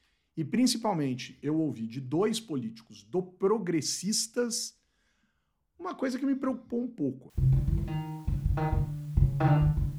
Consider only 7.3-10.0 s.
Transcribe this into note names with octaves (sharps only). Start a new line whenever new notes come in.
C3
D3
E3
E3
D#3
D3
D3
D#3
D3
C#3
D#3
D3
D#3
D3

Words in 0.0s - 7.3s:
e principalmente eu ouvi de dois políticos do progressistas uma coisa que me preocupou um pouco.